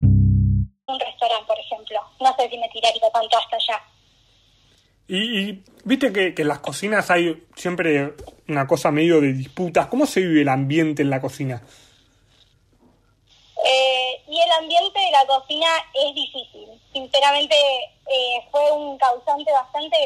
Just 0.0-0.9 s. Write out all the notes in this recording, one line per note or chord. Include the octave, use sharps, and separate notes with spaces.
C2 G2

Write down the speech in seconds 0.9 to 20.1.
un restaurante, por ejemplo. No sé si me tiraría tanto hasta allá. Y, viste que, que en las cocinas hay siempre una cosa medio de disputas. ¿Cómo se vive el ambiente en la cocina? Eh, y el ambiente de la cocina es difícil. Sinceramente, eh, fue un causante bastante